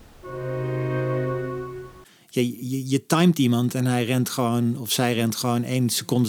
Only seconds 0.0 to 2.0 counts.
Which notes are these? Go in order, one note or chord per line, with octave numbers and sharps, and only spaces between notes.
C3 D#3 D#4 F#4 C5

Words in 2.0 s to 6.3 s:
je, je, je timet iemand en hij rent gewoon, of zij rent gewoon één seconde